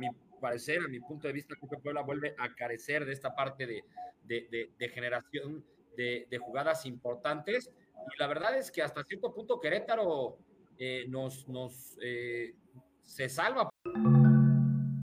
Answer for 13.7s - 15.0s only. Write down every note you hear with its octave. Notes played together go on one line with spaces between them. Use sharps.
F4
A3
C#3
A3
F#3